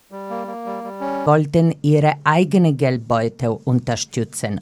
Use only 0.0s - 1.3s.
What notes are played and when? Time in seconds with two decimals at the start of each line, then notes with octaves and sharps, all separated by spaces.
0.11 G3
0.30 A#3
0.48 A#3
0.66 G3
0.84 G3
1.01 C#4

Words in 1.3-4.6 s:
wollten ihre eigene Geldbeute unterstützen.